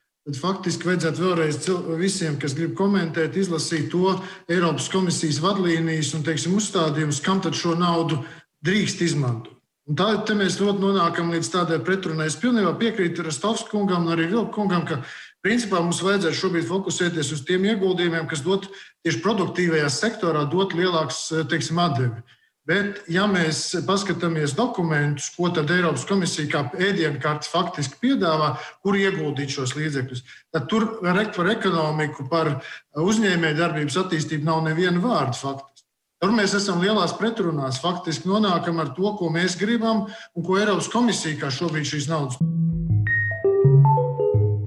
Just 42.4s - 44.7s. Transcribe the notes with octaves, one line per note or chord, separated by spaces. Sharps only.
E3
G1
G#2
A#6
E5
G4
C#3
A5
B4
G#4
G#2